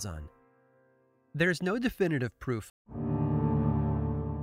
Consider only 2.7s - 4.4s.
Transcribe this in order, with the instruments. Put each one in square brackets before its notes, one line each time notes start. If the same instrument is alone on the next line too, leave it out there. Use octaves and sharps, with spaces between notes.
[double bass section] D#2 A2 D3 A3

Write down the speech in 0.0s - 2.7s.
on. There's no definitive proof